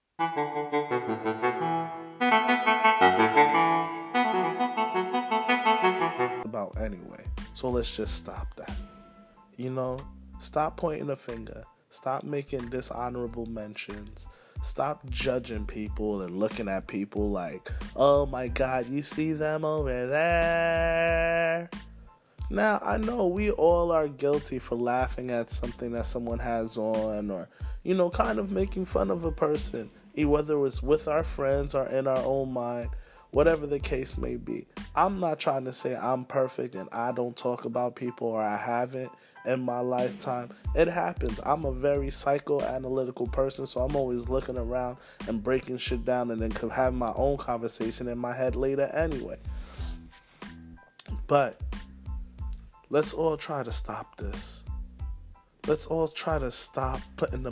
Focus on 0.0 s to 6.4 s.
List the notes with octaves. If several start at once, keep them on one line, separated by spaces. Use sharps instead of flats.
E3
D3
D3
D3
B2
A2
A2
B2
E3
B3
A3
B3
A3
A3
F#2
A2
D3
E3
B3
A3
F#3
E3
B3
A3
F#3
B3
A3
B3
A3
F#3
E3
B2